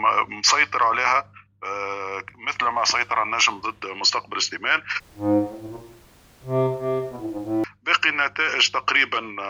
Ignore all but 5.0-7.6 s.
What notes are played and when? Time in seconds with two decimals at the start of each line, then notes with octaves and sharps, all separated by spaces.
5.15 G#2
5.47 A2
5.58 A2
5.68 A#2
6.44 C3
6.76 C3
7.08 B2
7.18 A2
7.30 G#2
7.41 A2